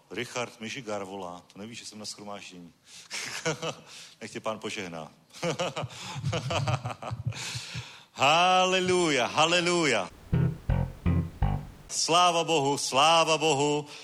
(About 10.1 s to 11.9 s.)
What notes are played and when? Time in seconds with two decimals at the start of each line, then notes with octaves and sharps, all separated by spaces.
10.32 F2 C3 E3
10.69 F1
11.05 F2 C3 E3
11.41 G1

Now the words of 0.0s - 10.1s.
Richard Mižigar volá. To nevíš, že jsem na schromáždění. Nech tě pán požehná. haleluja, haleluja.